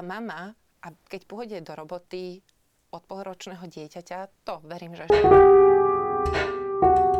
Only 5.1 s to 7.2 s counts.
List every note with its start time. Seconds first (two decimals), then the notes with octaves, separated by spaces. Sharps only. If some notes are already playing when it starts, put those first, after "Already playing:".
Already playing: G#4
5.24 F#4
5.31 G4
6.82 F#4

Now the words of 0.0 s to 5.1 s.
mama a keď pôjde do roboty od polročného dieťaťa, to verím, že